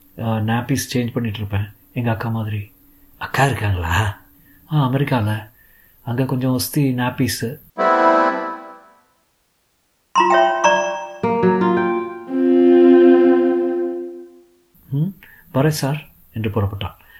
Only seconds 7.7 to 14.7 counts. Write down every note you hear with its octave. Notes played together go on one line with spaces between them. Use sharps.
G3 A3 B3 C4 E4
F4 A#5 C6
C#5 E5 G5
D5 A#5 C#6
A#3
F#3
F4
G5
C4 F4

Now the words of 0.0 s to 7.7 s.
நாப்பீஸ் சேஞ்ச் பண்ணிகிட்டு இருப்பேன். எங்கள் அக்கா மாதிரி. அக்கா இருக்காங்களா? ஆ அமெரிக்காவில் அங்கே கொஞ்சம் ஒஸ்தி நாப்பீஸு